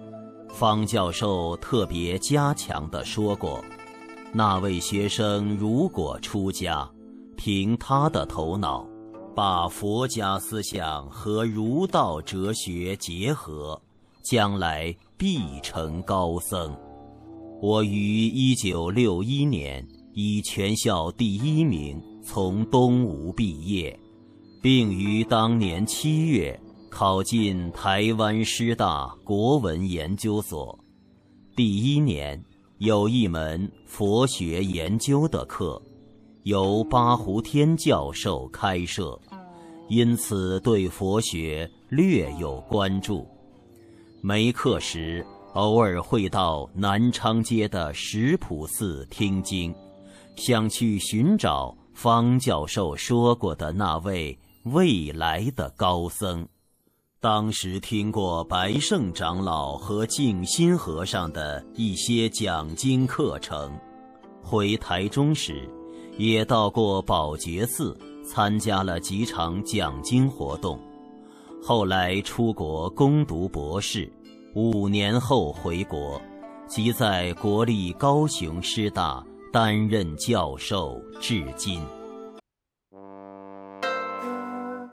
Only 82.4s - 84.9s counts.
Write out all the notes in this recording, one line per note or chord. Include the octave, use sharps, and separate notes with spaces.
G2
A#3 C5 C6 E6
B3